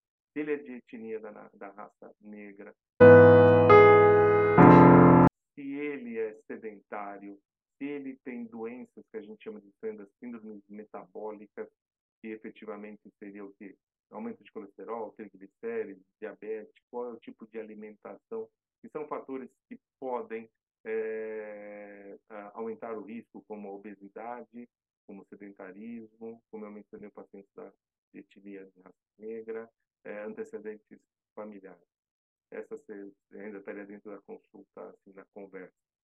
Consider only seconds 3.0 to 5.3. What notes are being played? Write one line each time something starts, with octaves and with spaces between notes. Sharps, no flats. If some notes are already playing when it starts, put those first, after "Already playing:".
Already playing: G#2 E3 B3 B4
G#4
F1 F2 D3 F3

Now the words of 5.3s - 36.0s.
se ele é sedentário, se ele tem doenças que a gente chama de síndromes metabólicas, que efetivamente seria o quê? Aumento de colesterol, triglicérides, diabetes, qual é o tipo de alimentação, que são fatores que podem é, aumentar o risco, como a obesidade, como o sedentarismo, como eu mencionei o paciente da etnia de raça negra, é, antecedentes familiares. Essa ainda estaria dentro da consulta, assim, na conversa.